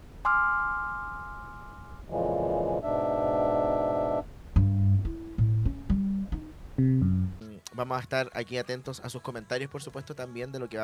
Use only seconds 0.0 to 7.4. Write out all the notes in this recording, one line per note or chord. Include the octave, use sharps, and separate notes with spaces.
G#5 C6 D6 E6 F6
F2 A#2 C#3 E3 F3 G#3
G#2 B2 D4 E5
G2
E4
A2
C#4
G3
D#4
C3
F#2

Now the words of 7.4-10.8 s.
vamos a estar aquí atentos a sus comentarios, por supuesto, también de lo que va